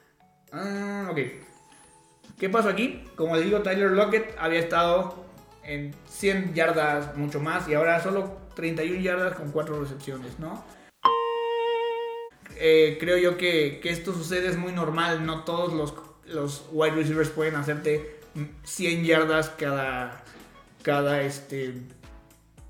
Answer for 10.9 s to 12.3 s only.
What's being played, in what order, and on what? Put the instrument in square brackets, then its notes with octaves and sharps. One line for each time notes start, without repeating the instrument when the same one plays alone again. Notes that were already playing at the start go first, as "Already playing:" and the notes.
[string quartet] A#4 [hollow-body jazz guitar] C6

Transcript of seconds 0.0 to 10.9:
Ah, ok. ¿Qué pasó aquí? Como les digo, Tyler Lockett había estado en 100 yardas, mucho más, y ahora solo 31 yardas con 4 recepciones, ¿no?